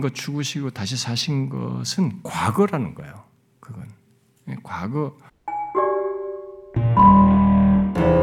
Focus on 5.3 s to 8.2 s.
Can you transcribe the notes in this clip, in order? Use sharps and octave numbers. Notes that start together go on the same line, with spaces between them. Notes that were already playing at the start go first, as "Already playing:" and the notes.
G#5
F#4 G4 D5
A#2
D#1 B1 G3 B5 C6
F1 E2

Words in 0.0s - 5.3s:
것 죽으시고 다시 사신 것은 과거라는 거예요. 그건 과거